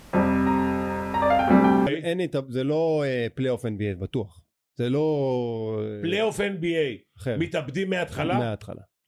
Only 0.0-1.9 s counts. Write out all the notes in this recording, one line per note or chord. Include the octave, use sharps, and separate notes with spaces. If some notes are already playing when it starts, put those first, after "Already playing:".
F2 C3 G3
A#5
A#5
D5
F5
G5
D2 C3 G3
G5